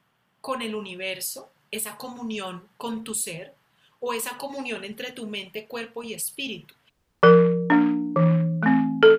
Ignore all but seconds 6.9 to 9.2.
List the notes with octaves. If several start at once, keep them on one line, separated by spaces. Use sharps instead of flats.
F3 A#4
A#3 D4
E3
A3 C4
A4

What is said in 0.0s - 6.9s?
con el universo, esa comunión con tu ser, o esa comunión entre tu mente, cuerpo y espíritu.